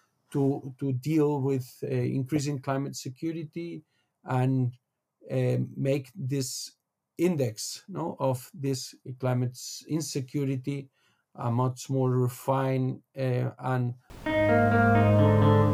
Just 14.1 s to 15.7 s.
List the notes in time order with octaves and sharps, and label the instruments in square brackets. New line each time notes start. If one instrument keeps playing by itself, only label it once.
[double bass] G#2 [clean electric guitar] D#4
[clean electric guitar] A#3
A#3
D#4
D3
D3